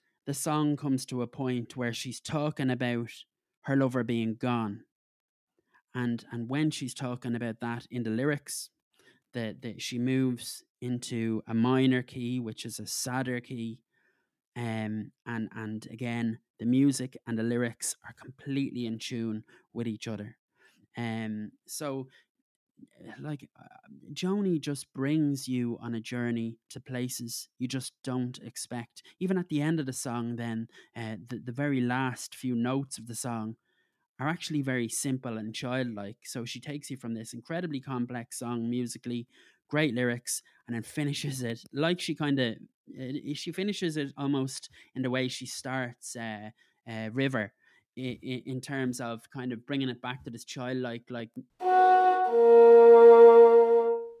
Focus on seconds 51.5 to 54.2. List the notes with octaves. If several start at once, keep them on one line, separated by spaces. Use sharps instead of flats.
F#4
A#3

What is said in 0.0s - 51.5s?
the song comes to a point where she's talking about her lover being gone, and and when she's talking about that in the lyrics, that that she moves into a minor key, which is a sadder key um, and and again the music and the lyrics are completely in tune with each other um, so like uh, Joni just brings you on a journey to places you just don't expect. Even at the end of the song, then uh, the the very last few notes of the song are actually very simple and childlike. So she takes you from this incredibly complex song musically great lyrics, and then finishes it like she kind of eh, she finishes it almost in the way she starts uh, uh, River in, terms of kind of bringing it back to this childlike like